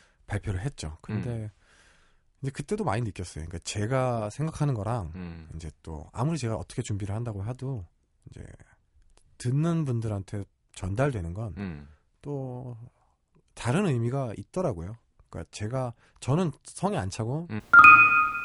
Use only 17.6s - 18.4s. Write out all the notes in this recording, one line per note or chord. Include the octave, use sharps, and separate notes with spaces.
F6
D#6
D#7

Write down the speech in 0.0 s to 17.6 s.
발표를 했죠. 근데 음. 이제 그때도 많이 느꼈어요. 그러니까 제가 생각하는 거랑 음. 이제 또 아무리 제가 어떻게 준비를 한다고 해도 이제 듣는 분들한테 전달되는 건또 음. 다른 의미가 있더라고요. 그러니까 제가 저는 성에 안 차고 음.